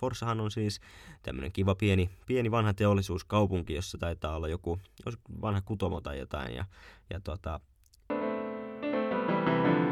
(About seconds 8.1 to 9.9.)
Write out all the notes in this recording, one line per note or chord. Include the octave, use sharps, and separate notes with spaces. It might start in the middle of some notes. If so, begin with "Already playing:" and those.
Already playing: A3 B3 C4 D4
A3 C4
D4
A3 C4
G3 B3
E3 G3
C3 E3
D3 F3